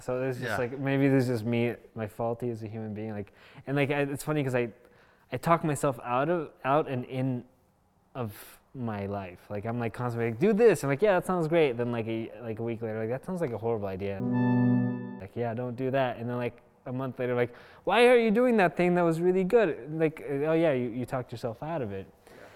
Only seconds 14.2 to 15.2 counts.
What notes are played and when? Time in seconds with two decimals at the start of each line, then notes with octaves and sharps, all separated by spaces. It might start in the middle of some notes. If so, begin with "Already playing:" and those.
Already playing: B2 G3 B3
14.32 A5